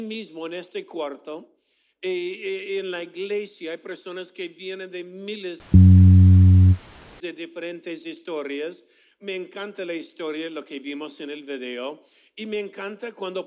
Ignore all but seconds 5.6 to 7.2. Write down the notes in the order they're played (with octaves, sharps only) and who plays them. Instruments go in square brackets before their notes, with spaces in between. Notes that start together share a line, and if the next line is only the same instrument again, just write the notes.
[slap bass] F#2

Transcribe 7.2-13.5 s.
de diferentes historias, me encanta la historia, lo que vimos en el video, y me encanta cuando